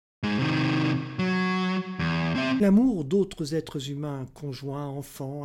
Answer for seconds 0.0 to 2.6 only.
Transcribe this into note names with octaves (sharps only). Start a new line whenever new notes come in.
G#2 G#3
C3 D#3
F#3
E2
C4 E5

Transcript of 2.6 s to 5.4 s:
l'amour d'autres êtres humains, conjoints, enfants,